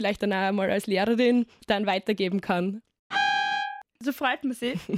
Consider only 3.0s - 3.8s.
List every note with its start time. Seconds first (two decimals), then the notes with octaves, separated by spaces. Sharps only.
3.11 G5 G#5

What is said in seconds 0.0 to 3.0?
vielleicht dann auch einmal als Lehrerin dann weitergeben kann.